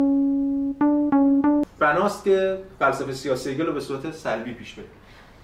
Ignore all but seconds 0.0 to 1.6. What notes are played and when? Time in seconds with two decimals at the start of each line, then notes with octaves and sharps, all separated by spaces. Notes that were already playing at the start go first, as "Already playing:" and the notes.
Already playing: C#4
0.81 D4
1.12 C#4
1.44 D4